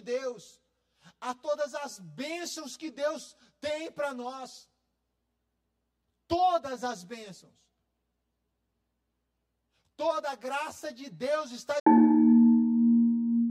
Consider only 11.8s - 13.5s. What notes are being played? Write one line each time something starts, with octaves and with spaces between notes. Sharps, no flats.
A#3 D#4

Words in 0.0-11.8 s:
Deus, a todas as bênçãos que Deus tem para nós. Todas as bênçãos. Toda a graça de Deus está